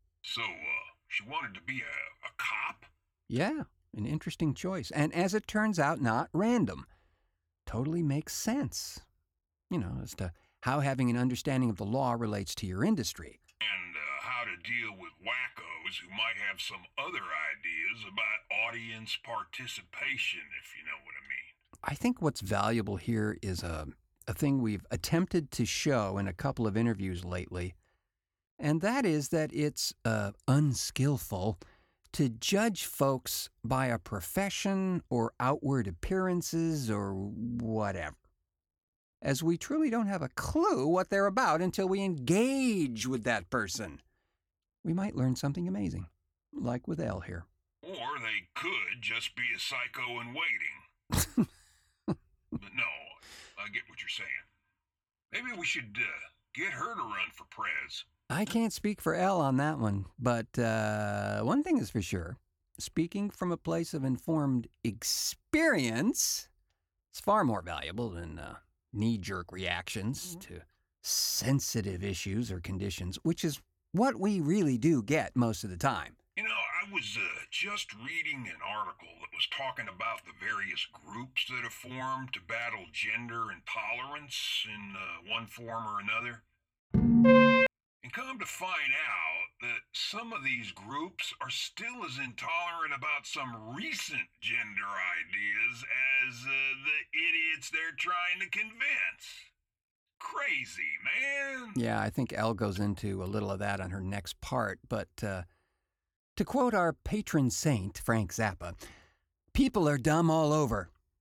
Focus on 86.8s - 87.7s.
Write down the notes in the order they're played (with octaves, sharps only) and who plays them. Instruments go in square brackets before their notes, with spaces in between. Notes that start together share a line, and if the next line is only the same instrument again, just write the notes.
[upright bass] D3 A#3
[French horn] C5